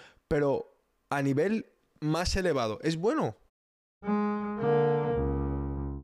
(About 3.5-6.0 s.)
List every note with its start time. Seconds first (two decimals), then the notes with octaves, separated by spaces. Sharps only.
4.04 G#3
4.58 D3 A#3
5.14 C#2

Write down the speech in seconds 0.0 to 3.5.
Pero a nivel más elevado, ¿es bueno?